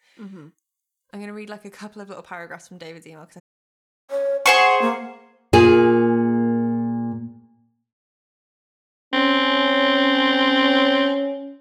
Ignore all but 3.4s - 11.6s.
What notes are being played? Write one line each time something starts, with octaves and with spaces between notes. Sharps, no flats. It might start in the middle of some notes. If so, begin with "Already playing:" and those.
C#5
G#4 C5 F#5 C#6
A#3
A#2 A#3 G#4
C4 C#4